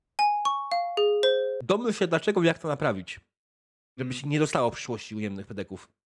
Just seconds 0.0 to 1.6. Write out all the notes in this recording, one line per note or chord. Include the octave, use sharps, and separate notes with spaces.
G#5
C#6
F5
G#4
C5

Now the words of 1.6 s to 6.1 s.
domyśl się dlaczego, jak to naprawić, żeby się nie dostało w przyszłości ujemnych pedeków.